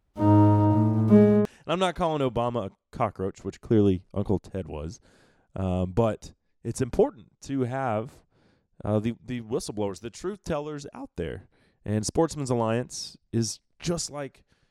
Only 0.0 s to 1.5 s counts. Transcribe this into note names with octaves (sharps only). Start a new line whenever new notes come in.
G#2 D#4
A2
G#3